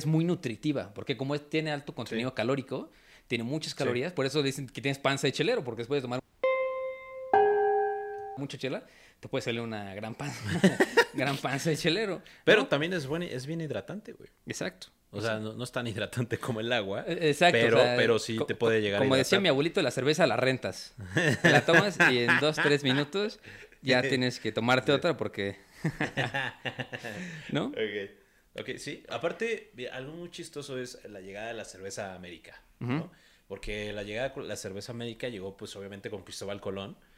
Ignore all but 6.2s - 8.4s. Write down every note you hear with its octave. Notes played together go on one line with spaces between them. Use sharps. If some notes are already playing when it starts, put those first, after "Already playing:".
C5
G#4 G5